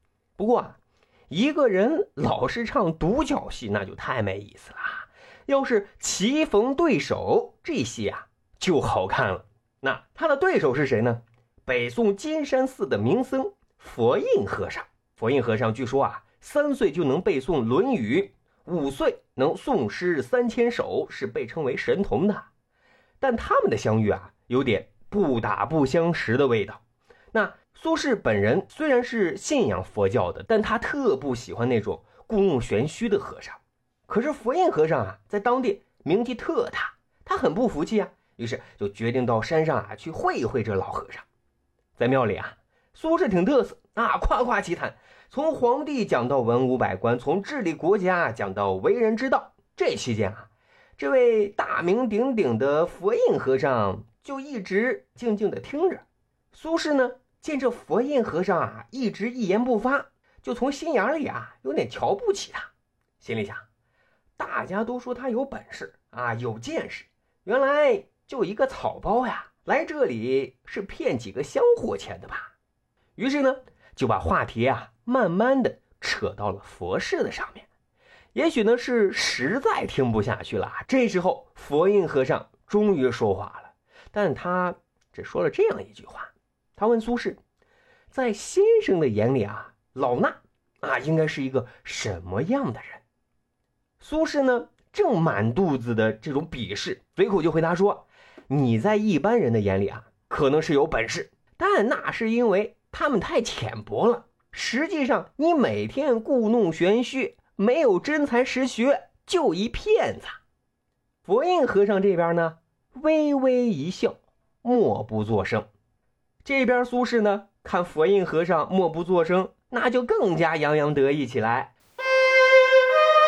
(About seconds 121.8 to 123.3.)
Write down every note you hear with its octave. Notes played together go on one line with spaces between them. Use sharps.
C5
D#5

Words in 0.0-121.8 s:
不过啊，一个人老是唱独角戏，那就太没意思了。要是棋逢对手，这戏啊就好看了。那他的对手是谁呢？北宋金山寺的名僧佛印和尚。佛印和尚据说啊，三岁就能背诵《论语》，五岁能诵诗三千首，是被称为神童的。但他们的相遇啊，有点不打不相识的味道。那苏轼本人虽然是信仰佛教的，但他特不喜欢那种故弄玄虚的和尚。可是佛印和尚啊，在当地名气特大，他很不服气啊，于是就决定到山上啊去会一会这老和尚。在庙里啊，苏轼挺嘚瑟啊，夸夸其谈，从皇帝讲到文武百官，从治理国家讲到为人之道。这期间啊。这位大名鼎鼎的佛印和尚就一直静静的听着。苏轼呢，见这佛印和尚啊一直一言不发，就从心眼里啊有点瞧不起他。心里想，大家都说他有本事啊，有见识，原来就一个草包呀，来这里是骗几个香火钱的吧？于是呢，就把话题啊慢慢的扯到了佛事的上面。也许呢是实在听不下去了，这时候佛印和尚终于说话了，但他只说了这样一句话。他问苏轼，在先生的眼里啊，老衲啊应该是一个什么样的人？苏轼呢正满肚子的这种鄙视，随口就回答说：“你在一般人的眼里啊，可能是有本事，但那是因为他们太浅薄了。实际上，你每天故弄玄虚。”没有真才实学，就一骗子。佛印和尚这边呢，微微一笑，默不作声。这边苏轼呢，看佛印和尚默不作声，那就更加洋洋得意起来。